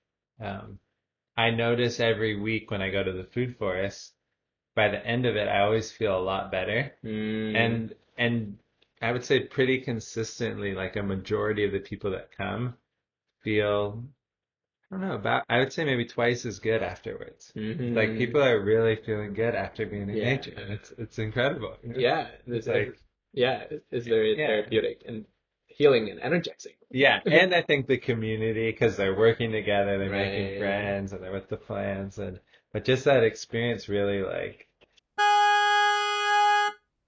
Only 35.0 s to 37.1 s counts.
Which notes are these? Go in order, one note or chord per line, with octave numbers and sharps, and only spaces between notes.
G#4 G#5 F#6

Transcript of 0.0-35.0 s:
um I notice every week when I go to the food forest by the end of it I always feel a lot better Mm. and and I would say pretty consistently, like a majority of the people that come feel, I don't know, about I would say maybe twice as good afterwards. Mhm. Like people are really feeling good after being in Yeah. nature. It's it's incredible. you know? yeah, It's it's like yeah, it's very Yeah. therapeutic and healing and energizing. yeah, and I think the community because they're working together, they're making friends, and they're with the plants, and but just that experience really like